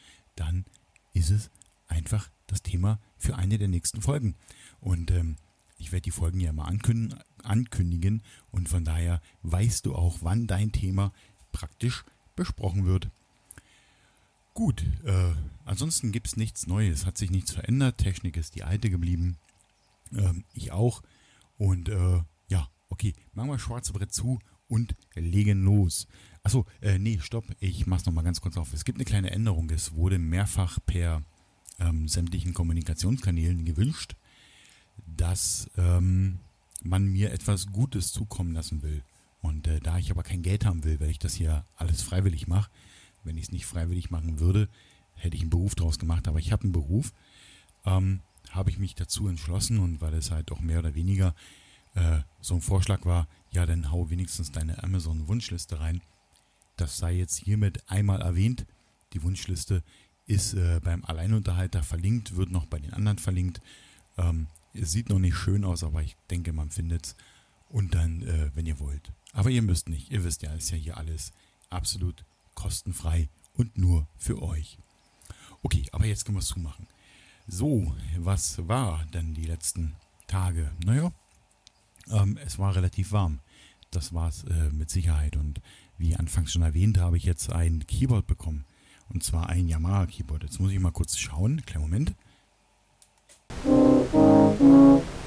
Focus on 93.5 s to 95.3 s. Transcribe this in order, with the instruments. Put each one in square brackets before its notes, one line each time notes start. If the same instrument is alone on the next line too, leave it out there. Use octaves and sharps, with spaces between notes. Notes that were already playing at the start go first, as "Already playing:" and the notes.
[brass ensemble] C2 B2 C4 D4
G#2 D#3 C#4 D#4
E2 C#3 E3 B3 C#4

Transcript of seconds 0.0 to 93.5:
Dann ist es einfach das Thema für eine der nächsten Folgen. Und ähm, ich werde die Folgen ja mal ankündigen, ankündigen und von daher weißt du auch, wann dein Thema praktisch besprochen wird. Gut, äh, ansonsten gibt es nichts Neues, hat sich nichts verändert, Technik ist die alte geblieben, ähm, ich auch und äh, ja, okay, machen wir schwarze Brett zu und legen los. Achso, äh, nee, stopp, ich mach's nochmal ganz kurz auf. Es gibt eine kleine Änderung. Es wurde mehrfach per ähm, sämtlichen Kommunikationskanälen gewünscht, dass ähm, man mir etwas Gutes zukommen lassen will. Und äh, da ich aber kein Geld haben will, weil ich das hier alles freiwillig mache, wenn ich es nicht freiwillig machen würde, hätte ich einen Beruf draus gemacht. Aber ich habe einen Beruf, ähm, habe ich mich dazu entschlossen und weil es halt auch mehr oder weniger äh, so ein Vorschlag war, ja, dann hau wenigstens deine Amazon-Wunschliste rein. Das sei jetzt hiermit einmal erwähnt. Die Wunschliste ist äh, beim Alleinunterhalter verlinkt, wird noch bei den anderen verlinkt. Ähm, es sieht noch nicht schön aus, aber ich denke, man findet es. Und dann, äh, wenn ihr wollt. Aber ihr müsst nicht. Ihr wisst ja, ist ja hier alles absolut kostenfrei und nur für euch. Okay, aber jetzt können wir es zumachen. So, was war denn die letzten Tage? Naja, ähm, es war relativ warm. Das war es äh, mit Sicherheit. Und wie anfangs schon erwähnt, habe ich jetzt ein Keyboard bekommen. Und zwar ein Yamaha Keyboard. Jetzt muss ich mal kurz schauen. Kleinen Moment.